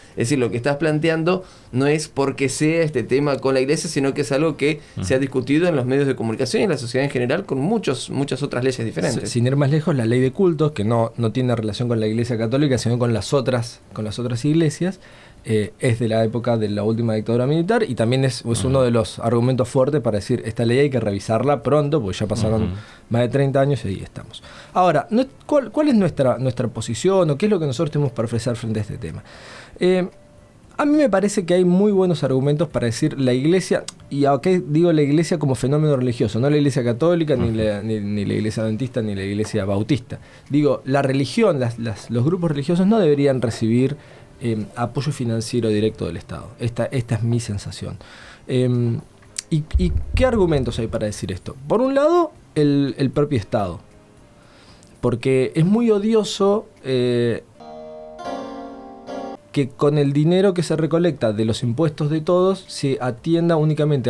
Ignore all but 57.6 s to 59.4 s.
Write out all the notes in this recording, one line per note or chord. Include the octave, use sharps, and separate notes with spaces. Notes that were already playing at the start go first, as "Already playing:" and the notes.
Already playing: D#3 A#3 D#4
F4
C3 G3 A#3 C#4 G4
C3 G3 A#3 C#4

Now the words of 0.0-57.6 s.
Es decir, lo que estás planteando no es porque sea este tema con la iglesia, sino que es algo que se ha discutido en los medios de comunicación y en la sociedad en general con muchos, muchas otras leyes diferentes. Sin ir más lejos, la ley de cultos, que no, no tiene relación con la iglesia católica, sino con las otras, con las otras iglesias, eh, es de la época de la última dictadura militar y también es, uno de los argumentos fuertes para decir esta ley hay que revisarla pronto, porque ya pasaron más de 30 años y ahí estamos. Ahora, ¿cuál, es nuestra, nuestra posición o qué es lo que nosotros tenemos para ofrecer frente a este tema? Eh, a mí me parece que hay muy buenos argumentos para decir la iglesia, y qué digo la iglesia como fenómeno religioso, no la iglesia católica, ni, la, ni, la, iglesia adventista, ni la iglesia bautista. Digo, la religión, los grupos religiosos no deberían recibir Em, apoyo financiero directo del Estado. Esta, esta es mi sensación. Em, y, qué argumentos hay para decir esto? Por un lado, el, propio Estado. Porque es muy odioso eh,